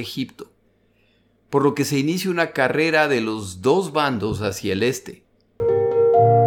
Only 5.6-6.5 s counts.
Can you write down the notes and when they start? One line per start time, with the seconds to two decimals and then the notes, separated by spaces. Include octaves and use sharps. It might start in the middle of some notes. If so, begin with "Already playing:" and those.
Already playing: G#2 C3 A#4
5.69 G4
5.91 A#4
6.14 A#2 D3 F5